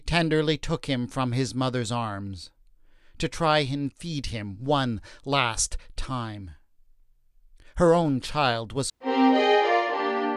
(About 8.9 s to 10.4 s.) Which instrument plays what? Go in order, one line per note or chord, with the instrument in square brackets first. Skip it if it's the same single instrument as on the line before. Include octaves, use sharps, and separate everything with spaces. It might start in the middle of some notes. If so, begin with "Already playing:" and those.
[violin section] C4 G4 A#4
G#4 D#5 G5
F4 A#4 D5
A#3 D4 G4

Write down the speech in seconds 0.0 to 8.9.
tenderly took him from his mother's arms to try and feed him one last time. Her own child was